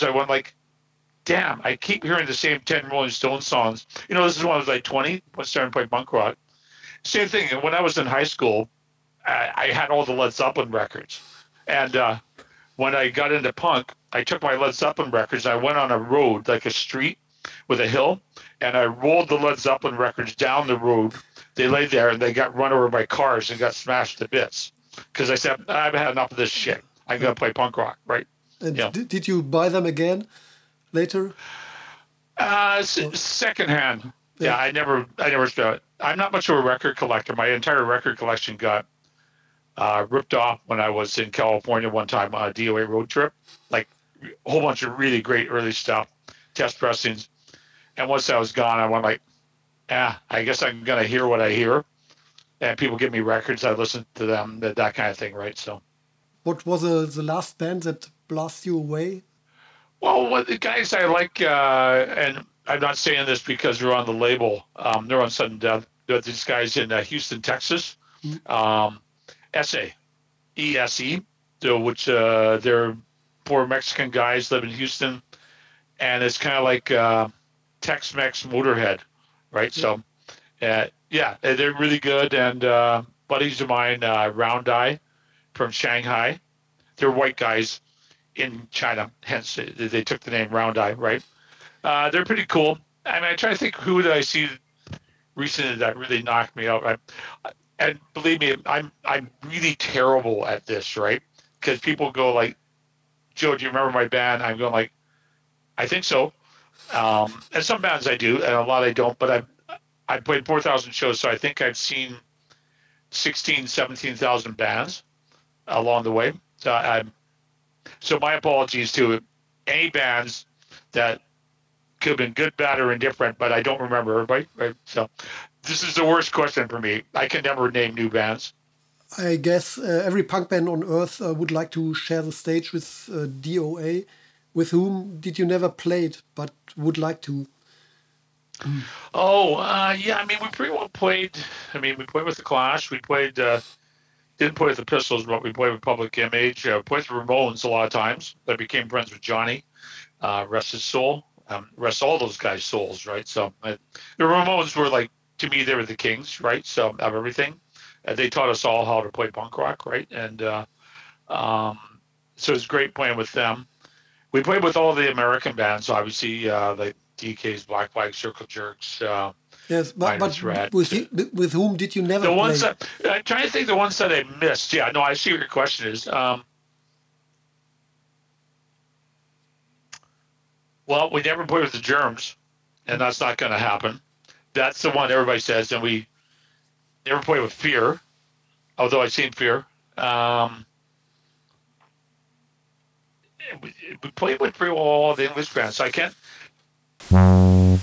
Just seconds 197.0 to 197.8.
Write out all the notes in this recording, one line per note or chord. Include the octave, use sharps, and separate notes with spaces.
F#2